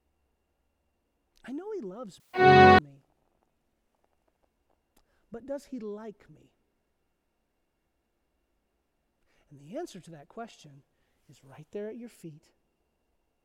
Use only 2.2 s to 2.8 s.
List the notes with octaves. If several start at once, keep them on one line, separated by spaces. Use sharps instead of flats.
F#2 C#3 G#3 B3 F#4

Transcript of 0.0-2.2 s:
I know he loves